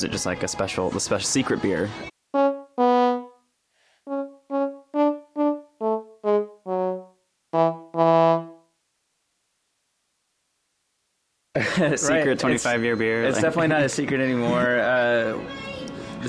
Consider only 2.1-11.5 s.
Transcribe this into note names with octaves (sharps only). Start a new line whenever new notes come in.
C#4
B3
C#4
C#4
D4
D4
A3
G#3
F#3
E3
E3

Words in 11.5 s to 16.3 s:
right, secret 25 year beer? It's like- definitely not a secret anymore. Uh, the